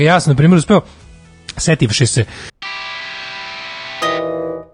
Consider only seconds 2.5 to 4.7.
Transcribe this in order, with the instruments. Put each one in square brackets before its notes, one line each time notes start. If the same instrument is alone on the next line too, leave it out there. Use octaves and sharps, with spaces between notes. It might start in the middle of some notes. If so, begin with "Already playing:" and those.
[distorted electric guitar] E4 G4
[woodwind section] D#2 A#2 E3 [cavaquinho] D#5 D#6